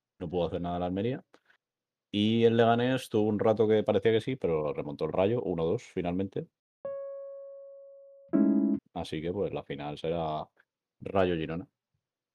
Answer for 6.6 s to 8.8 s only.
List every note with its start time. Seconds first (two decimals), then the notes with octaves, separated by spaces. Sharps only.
6.85 C#5
8.33 G#3 A3 C#4 D#4 E4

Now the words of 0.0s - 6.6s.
no pudo hacer nada el Almería. Y el Leganés tuvo un rato que parecía que sí, pero remontó el Rayo 1-2 finalmente.